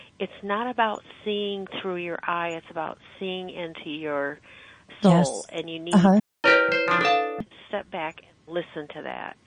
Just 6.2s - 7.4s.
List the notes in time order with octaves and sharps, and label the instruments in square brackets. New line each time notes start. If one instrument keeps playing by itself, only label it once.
[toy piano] E4 B4 C#5 [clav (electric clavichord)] G4 A#4 D#5
[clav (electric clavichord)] C5
F3 D4
[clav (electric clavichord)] D4 A5 [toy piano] A4 F5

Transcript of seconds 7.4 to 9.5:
to step back and listen to that.